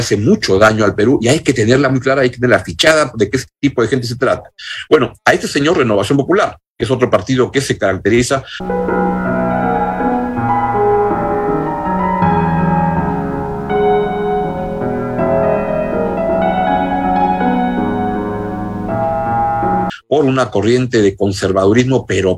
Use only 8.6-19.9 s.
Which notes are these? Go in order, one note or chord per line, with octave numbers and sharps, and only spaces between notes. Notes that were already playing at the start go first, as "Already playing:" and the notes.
Already playing: B1
B4
B1 B4
B2 E5
F#5
A#3
G#5
B3 G#5
A#2
B5
G#3
A#1
D#3
A#5
F#3 A#5
B5
A#5
E2 G#5
F#3
C#2
C#2
G#3 F#5
G#3
E1
B2
E1 E5
D#5
E1
D#5
B1 A#4
E5
B1
F#5
E5
F#5
C#4 G#5
F#5
F#3
G#5
B3 F#5
G#2
G#2
G#2
A#2 E5
A#2
B1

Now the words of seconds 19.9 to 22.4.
por una corriente de conservadurismo, pero